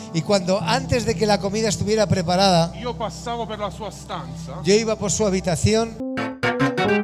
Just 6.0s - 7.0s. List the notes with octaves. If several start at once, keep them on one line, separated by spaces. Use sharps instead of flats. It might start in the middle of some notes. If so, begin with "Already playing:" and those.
Already playing: C4
A2 A3
A#2 A#3 B3
C3 C4
F#3 F#4
G#3 G4